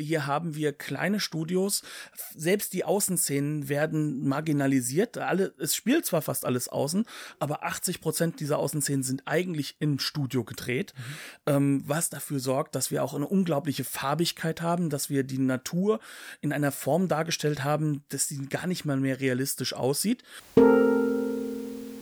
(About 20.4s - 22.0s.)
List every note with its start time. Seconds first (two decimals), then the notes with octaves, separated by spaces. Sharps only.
20.57 A3 C4 G4 A4 A#4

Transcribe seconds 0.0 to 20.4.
Hier haben wir kleine Studios, selbst die Außen Außenszenen werden marginalisiert. Alle, es spielt zwar fast alles außen, aber 80 Prozent dieser Außenszenen sind eigentlich im Studio gedreht, mhm. ähm, was dafür sorgt, dass wir auch eine unglaubliche Farbigkeit haben, dass wir die Natur in einer Form dargestellt haben, dass sie gar nicht mal mehr realistisch aussieht.